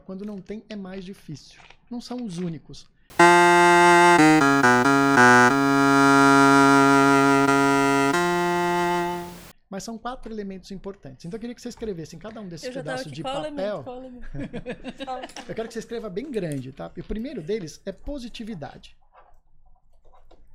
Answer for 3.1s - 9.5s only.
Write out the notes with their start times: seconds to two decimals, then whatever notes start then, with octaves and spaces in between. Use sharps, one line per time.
3.20 F3
4.18 D#3
4.40 C#3
4.63 B2
4.84 C#3
5.17 B2
5.50 C#3
7.47 C#3
8.13 F3